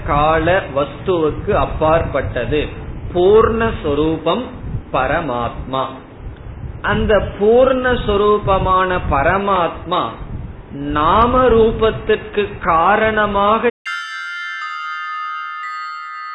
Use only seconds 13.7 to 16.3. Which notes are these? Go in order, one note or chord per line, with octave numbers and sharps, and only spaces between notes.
E6 F6 G6 A6 C7 F7
D#6
B6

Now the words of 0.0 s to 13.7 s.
கால வஸ்துவுக்கு அப்பாற்பட்டது. பூர்ணஸ்வரூபம் பரமாத்மா. அந்த பூர்ணஸ்வரூபமான பரமாத்மா நாம ரூபத்திற்கு காரணமாக